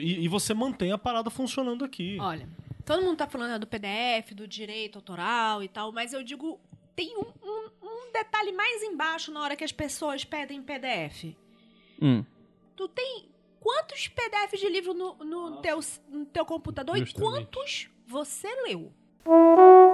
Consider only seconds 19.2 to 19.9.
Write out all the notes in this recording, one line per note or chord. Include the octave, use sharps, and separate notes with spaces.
E4
F#4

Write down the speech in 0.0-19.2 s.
E, e você mantém a parada funcionando aqui. Olha, todo mundo tá falando do PDF, do direito autoral e tal, mas eu digo, tem um, um- um detalhe mais embaixo na hora que as pessoas pedem PDF. Hum. Tu tem quantos PDFs de livro no, no teu, no teu computador Justamente. e quantos você leu?